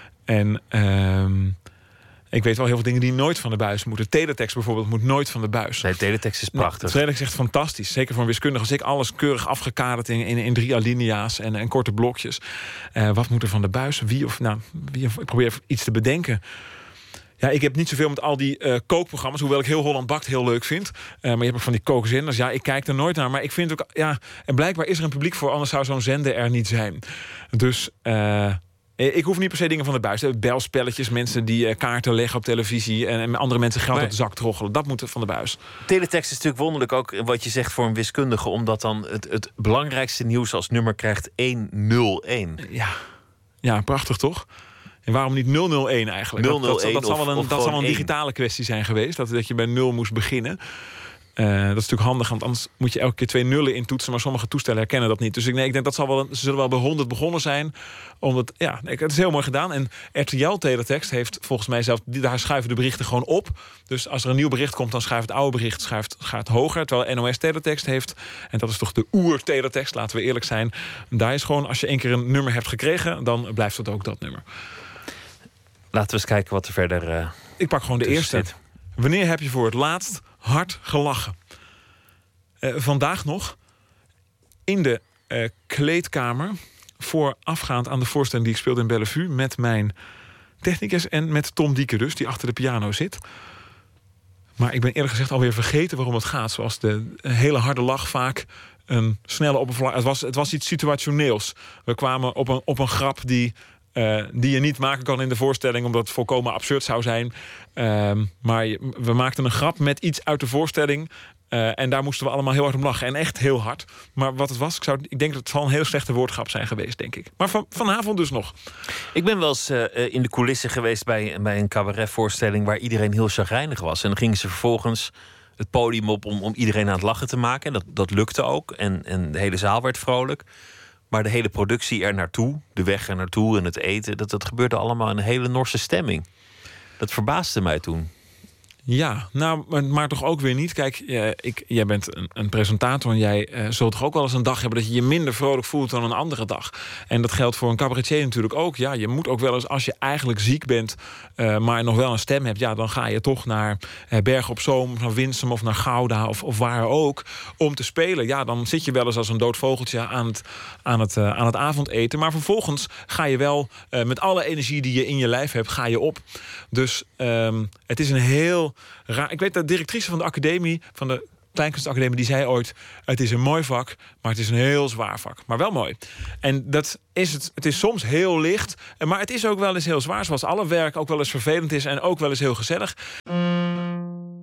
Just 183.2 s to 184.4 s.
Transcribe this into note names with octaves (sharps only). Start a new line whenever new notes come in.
F3